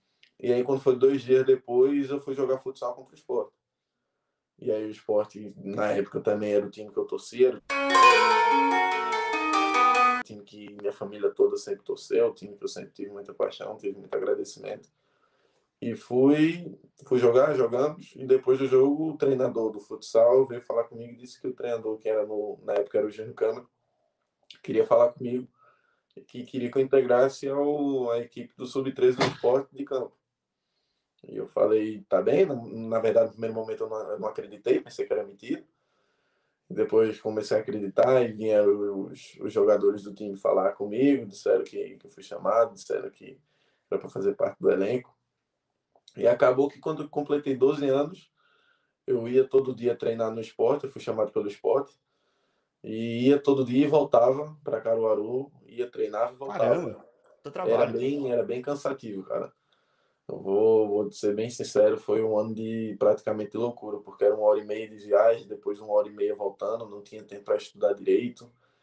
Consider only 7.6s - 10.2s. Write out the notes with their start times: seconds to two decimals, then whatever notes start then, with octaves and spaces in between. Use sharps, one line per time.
7.70 C#4
7.90 F#4 C5
8.03 B4
8.10 A3 A#4
8.31 A4
8.51 C#4
8.71 F#4
8.92 A3
9.12 A4
9.33 D#4
9.53 G4
9.74 B3
9.95 B3